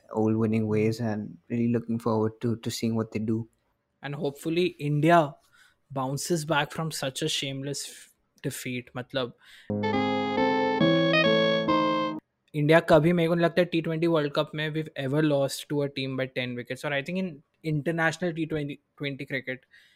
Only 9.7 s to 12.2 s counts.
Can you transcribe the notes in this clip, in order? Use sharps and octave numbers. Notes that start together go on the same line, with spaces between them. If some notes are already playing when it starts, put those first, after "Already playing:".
Already playing: G#2 C4
A4
C4 G#4
C4 A4
E3 C#5
D#5
A3 C#5
D#4 C5